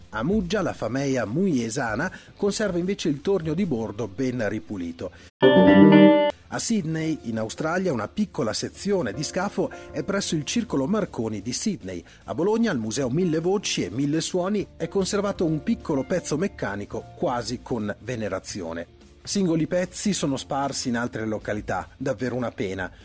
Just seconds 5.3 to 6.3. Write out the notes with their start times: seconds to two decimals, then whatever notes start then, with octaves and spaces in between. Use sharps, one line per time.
5.43 C3 D4
5.56 F#2
5.67 G2 G3
5.81 D#3
5.92 D4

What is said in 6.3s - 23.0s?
A Sydney, in Australia, una piccola sezione di scafo è presso il Circolo Marconi di Sydney. A Bologna, al Museo Mille Voci e Mille Suoni, è conservato un piccolo pezzo meccanico quasi con venerazione. Singoli pezzi sono sparsi in altre località, davvero una pena.